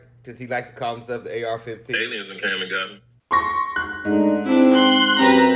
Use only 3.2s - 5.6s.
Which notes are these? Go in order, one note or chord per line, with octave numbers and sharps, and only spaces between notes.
C6 C#6 A#6
F#6
G#2 A3 D4 D#4
C4 D4 E4
C6 F#6
F#2 C4 G4 B4 A#5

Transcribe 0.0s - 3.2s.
Because he likes to call himself the AR-15. Aliens and came and got him.